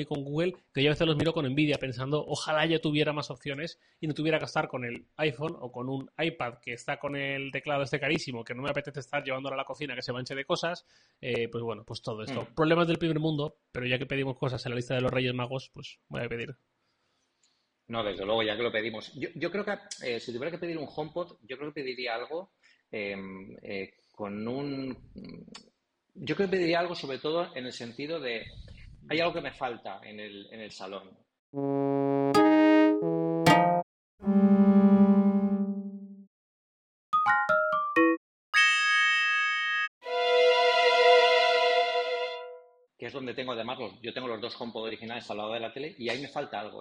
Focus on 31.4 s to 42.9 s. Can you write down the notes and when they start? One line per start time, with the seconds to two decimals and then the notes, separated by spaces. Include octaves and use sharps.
31.55 C#3
32.34 D#4 G#4
33.03 E3
33.46 F3 D#4
34.24 G3 G#3
37.13 D#6
37.26 G#5 C6 F6 F#6 A#6
37.49 D#5 E6 F6
37.73 D6
37.96 E4 B4 C#6 A#6 D#7
38.54 D#6 G#6 A#6 C#7 E7 G7
40.07 B4 E5 F5